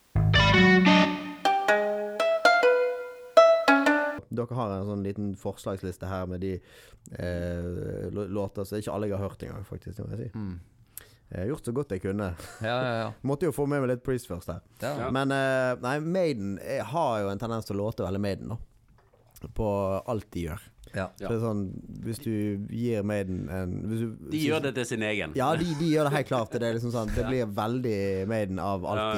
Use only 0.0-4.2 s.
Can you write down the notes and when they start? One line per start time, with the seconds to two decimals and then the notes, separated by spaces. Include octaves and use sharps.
0.15 G#1
0.36 G#1 D5 B5
0.54 F#3 G#3 F#4
0.86 D4 D#5
1.45 G4
1.68 G#3
2.20 E5
2.45 F5
2.63 B4
3.37 E5
3.68 C#4
3.86 D4